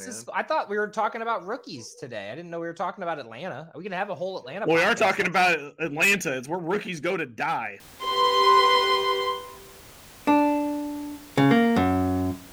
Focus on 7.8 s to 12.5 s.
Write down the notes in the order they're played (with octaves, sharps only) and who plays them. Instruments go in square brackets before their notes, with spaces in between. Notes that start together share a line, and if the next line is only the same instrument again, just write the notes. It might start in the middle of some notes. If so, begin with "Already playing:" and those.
[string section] G4 B4 C6
[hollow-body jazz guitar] D4
C#3
A#3
F#2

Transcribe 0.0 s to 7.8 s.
This man. is. I thought we were talking about rookies today. I didn't know we were talking about Atlanta. Are we gonna have a whole Atlanta? Well, we are talking about Atlanta. It's where rookies go to die.